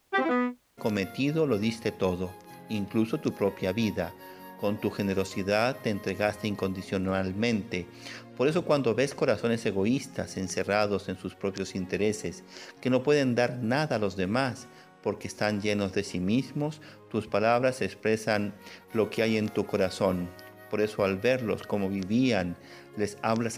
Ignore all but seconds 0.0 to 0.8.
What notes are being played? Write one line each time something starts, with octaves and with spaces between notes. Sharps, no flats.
G4
C4
E4
B3